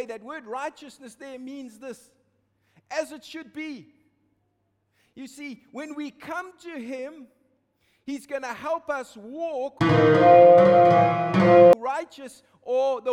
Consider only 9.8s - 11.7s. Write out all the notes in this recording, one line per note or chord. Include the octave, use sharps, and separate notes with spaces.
E3
D#3
F3
F#3
F3
F3
E3
F#3
F3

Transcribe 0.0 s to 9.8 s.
That word righteousness there means this as it should be. You see, when we come to Him, He's going to help us walk